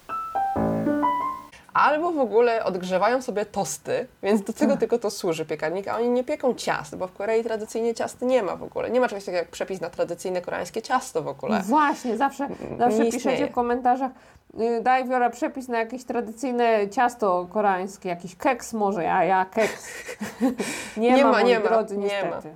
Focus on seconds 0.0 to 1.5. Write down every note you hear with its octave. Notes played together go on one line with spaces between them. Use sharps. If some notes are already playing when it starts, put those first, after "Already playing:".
E6
G5
A1
D4
B5
C6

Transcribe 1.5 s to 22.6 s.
albo w ogóle odgrzewają sobie tosty, więc do Tak. tego tylko to służy piekarnik, a oni nie pieką ciast, bo w Korei tradycyjnie ciast nie ma w ogóle. Nie ma czegoś takiego jak przepis na tradycyjne koreańskie ciasto w ogóle. No Właśnie, zawsze, zawsze piszecie istnieje. w komentarzach, y, daj Wiora przepis na jakieś tradycyjne ciasto koreańskie, jakiś keks może, a ja keks. nie, Nie ma, ma, nie ma, drodzy, nie niestety.